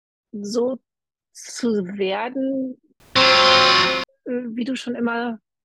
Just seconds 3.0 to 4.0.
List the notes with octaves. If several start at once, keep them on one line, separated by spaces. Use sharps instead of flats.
F#3 C4 F4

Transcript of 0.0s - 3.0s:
so zu werden,